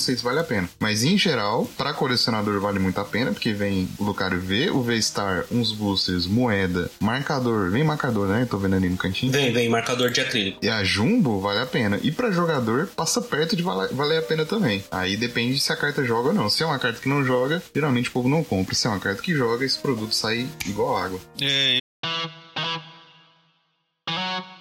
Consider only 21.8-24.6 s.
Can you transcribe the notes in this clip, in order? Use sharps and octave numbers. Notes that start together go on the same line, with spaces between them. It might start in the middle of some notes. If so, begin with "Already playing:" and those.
E3
D#3
E3
E3
F#3